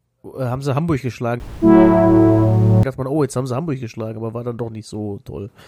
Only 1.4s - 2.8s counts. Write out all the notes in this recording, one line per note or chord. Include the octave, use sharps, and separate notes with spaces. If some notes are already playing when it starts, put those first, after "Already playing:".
A2 F#3 E4